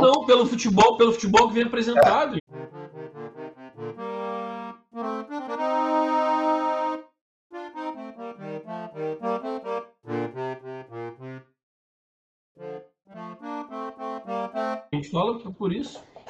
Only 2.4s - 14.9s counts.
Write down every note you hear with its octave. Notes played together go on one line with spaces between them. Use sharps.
C3 D#3
D3 F3
C3 D#3
A#2 D3
C3 D#3
C3
A#2 D3
G3 A#3
A#3
A3 C4
D4
C4
A#3 D4
C4 D#4
D4 F4
C4 D#4
A3 C4
G3 A#3
D#3 G3
F3 A3
D#3 G3
G3 A#3
A3 C4
G3 A#3
A#2 D3
C3
C3
A#2
C3
D3 F3
G3
F3 A3
A#3 D4
A3 C4
A3 C4
G3 A#3
A3 C4